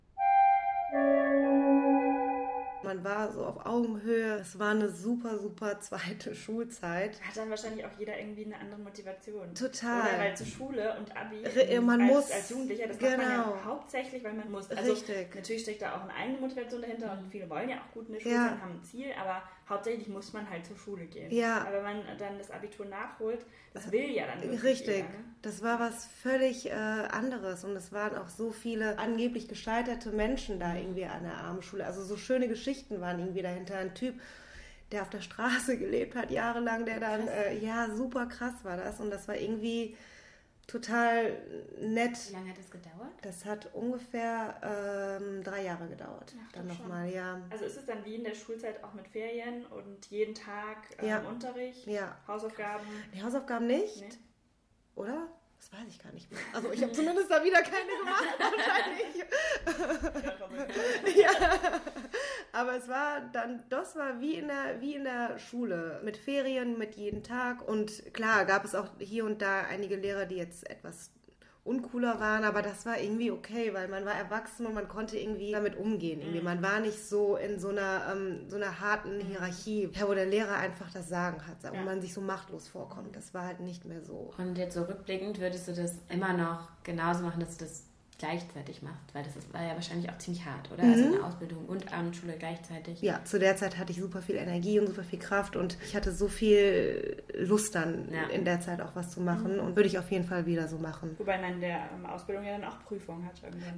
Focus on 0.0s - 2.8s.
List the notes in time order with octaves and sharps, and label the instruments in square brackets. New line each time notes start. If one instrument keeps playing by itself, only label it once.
[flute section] F5 G5
[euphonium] C#4 [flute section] C#5 D5 E5
[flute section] B4 G5 G#5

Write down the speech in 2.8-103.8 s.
Man war so auf Augenhöhe. Es war eine super, super zweite Schulzeit. Hat dann wahrscheinlich auch jeder irgendwie eine andere Motivation. Total. Oder weil zur Schule und Abi man als, muss, als Jugendlicher, das genau. macht man ja genau. hauptsächlich, weil man muss. Also Richtig. Natürlich steckt da auch eine eigene Motivation dahinter und viele wollen ja auch gut in der Schule ja. sein, haben ein Ziel, aber hauptsächlich muss man halt zur Schule gehen. Ja. Aber wenn man dann das Abitur nachholt, das will ja dann wirklich Richtig. Jeder, ne? Das war was völlig äh, anderes und es waren auch so viele angeblich gescheiterte Menschen da irgendwie an der Abendschule. Also so schöne Geschichten waren irgendwie dahinter. Ein Typ, der auf der Straße gelebt hat, jahrelang, der dann, äh, ja, super krass war das. Und das war irgendwie total nett. Wie lange hat das gedauert? Das hat ungefähr ähm, drei Jahre gedauert. Ach, dann nochmal, ja. Also ist es dann wie in der Schulzeit auch mit Ferien und jeden Tag ähm, ja. Unterricht, ja. Hausaufgaben? Die Hausaufgaben nicht, nee. oder? Das weiß ich gar nicht mehr. Also ich habe zumindest da wieder keine gemacht, wahrscheinlich. ja. Aber es war dann, das war wie in der, wie in der Schule. Mit Ferien, mit jeden Tag. Und klar, gab es auch hier und da einige Lehrer, die jetzt etwas uncooler waren, aber das war irgendwie okay, weil man war erwachsen und man konnte irgendwie damit umgehen. Irgendwie. Mhm. Man war nicht so in so einer, ähm, so einer harten Hierarchie, wo der Lehrer einfach das Sagen hat wo ja. man sich so machtlos vorkommt. Das war halt nicht mehr so. Und jetzt so rückblickend würdest du das immer noch genauso machen, dass du das gleichzeitig macht, weil das ist, war ja wahrscheinlich auch ziemlich hart, oder? Also mhm. Also eine Ausbildung und Abendschule gleichzeitig. Ja, zu der Zeit hatte ich super viel Energie und super viel Kraft und ich hatte so viel Lust dann ja. in der Zeit auch was zu machen mhm. und würde ich auf jeden Fall wieder so machen. Wobei man in der ähm, Ausbildung ja dann auch Prüfungen hat irgendwann.